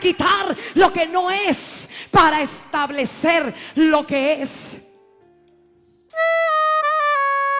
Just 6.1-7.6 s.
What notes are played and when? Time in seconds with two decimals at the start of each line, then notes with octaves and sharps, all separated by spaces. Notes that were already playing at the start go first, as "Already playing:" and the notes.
6.16 E5
6.50 D#5
6.83 D5
6.92 D#5
7.00 D5
7.16 C#5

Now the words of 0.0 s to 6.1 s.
quitar lo que no es para establecer lo que es.